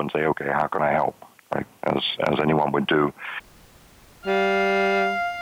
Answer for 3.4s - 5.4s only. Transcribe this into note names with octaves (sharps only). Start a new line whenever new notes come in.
G3 F5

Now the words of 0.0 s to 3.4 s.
and say, okay, how can I help? Right, as as anyone would do.